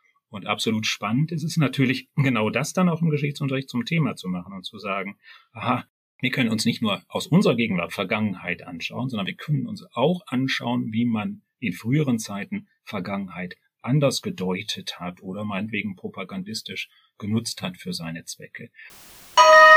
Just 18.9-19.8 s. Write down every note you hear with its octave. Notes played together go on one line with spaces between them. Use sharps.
D#5 B5
A#6